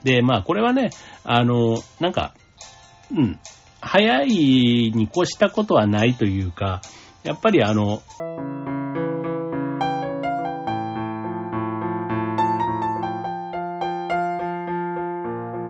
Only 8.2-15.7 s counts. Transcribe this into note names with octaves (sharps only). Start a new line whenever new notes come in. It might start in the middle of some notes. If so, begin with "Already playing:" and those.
Already playing: E3 E5
C#3
C#3
E3
E3
C#3
E3 G5
C#5
C#3
F5
E3
G5
A2 G5
A2
F3
A2
F3
A2
F3 A5
A#5
A2
A5
F3
G5
F3 G5
F3 F5
F3 G5
F3 F5
F3
F3
F3
A#2
F3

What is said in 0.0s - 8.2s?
で、まあ、これはね、あの、なんか、うん、早いに越したことはないというか、やっぱりあの、